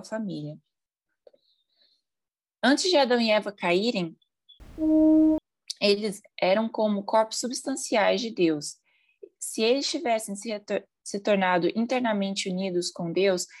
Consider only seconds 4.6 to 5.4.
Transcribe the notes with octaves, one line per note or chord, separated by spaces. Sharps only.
D#4